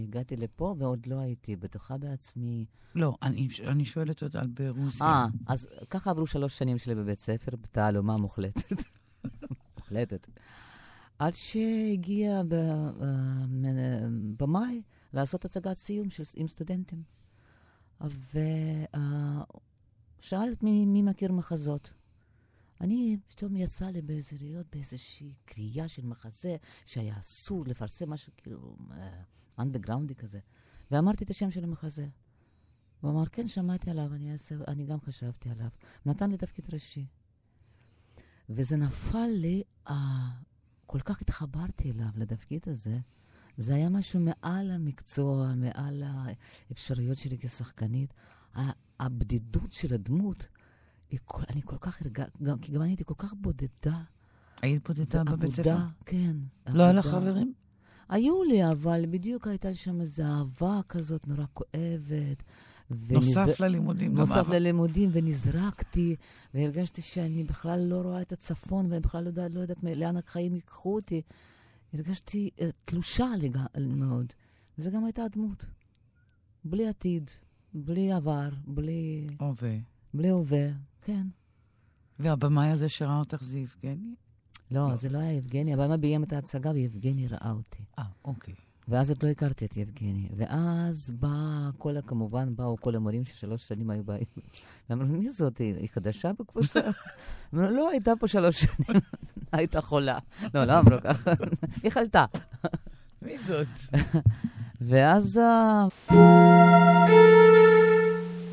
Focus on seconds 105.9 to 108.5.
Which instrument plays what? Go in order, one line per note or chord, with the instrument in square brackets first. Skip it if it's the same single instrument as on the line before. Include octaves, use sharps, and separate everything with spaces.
[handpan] F3 E4 G#4 [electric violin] F5 [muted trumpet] A#5
[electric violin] A4 A#4